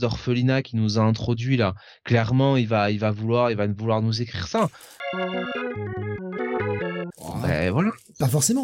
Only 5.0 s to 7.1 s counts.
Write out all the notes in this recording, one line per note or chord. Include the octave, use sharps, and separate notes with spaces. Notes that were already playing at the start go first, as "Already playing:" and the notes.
Already playing: C#5 F5
F#3
B3
B3 G#4 B4
G#4
G#2
F#4
G#2
G#4
F#3
G#4
B3 F#4 A4
G#2 G#4 B4
F3 A4 C#5